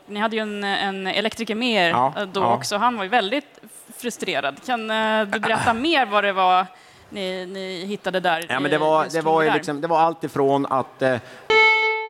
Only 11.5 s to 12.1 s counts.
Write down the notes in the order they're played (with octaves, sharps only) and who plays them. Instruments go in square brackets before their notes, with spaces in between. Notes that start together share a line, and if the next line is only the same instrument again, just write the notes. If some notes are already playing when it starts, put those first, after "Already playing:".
Already playing: [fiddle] A4